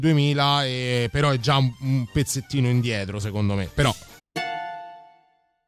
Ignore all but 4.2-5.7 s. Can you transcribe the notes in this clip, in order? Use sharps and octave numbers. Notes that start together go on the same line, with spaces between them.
F5 F#5 A5